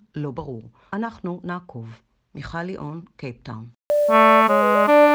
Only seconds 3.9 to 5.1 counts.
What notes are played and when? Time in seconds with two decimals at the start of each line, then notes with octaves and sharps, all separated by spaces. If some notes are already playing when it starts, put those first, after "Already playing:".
Already playing: D5
4.11 A3
4.48 G#3 C#5
4.62 B4
4.75 D5
4.87 D4 D5